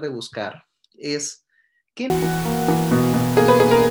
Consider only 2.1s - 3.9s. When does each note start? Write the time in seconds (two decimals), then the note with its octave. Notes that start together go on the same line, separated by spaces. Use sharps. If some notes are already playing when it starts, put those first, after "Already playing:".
Already playing: E3 B3 F#4
2.22 E3
2.45 A#3
2.68 E3
2.91 B2
3.14 B2
3.37 A#3 G#4
3.48 B4
3.60 A#3 G#4
3.71 A#4